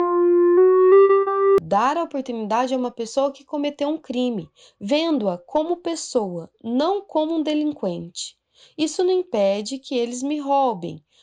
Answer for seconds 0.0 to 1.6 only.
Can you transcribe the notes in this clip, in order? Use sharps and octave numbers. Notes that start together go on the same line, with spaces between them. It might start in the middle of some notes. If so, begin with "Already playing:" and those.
Already playing: F4
F#4
G4
G4
G4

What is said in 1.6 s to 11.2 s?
Dar a oportunidade a uma pessoa que cometeu um crime, vendo-a como pessoa, não como um delinquente. Isso não impede que eles me roubem